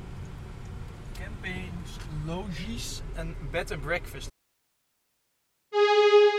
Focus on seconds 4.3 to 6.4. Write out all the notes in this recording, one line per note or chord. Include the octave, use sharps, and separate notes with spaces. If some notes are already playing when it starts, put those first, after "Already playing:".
G#4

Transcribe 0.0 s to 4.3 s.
Campings, logies en bed and breakfast.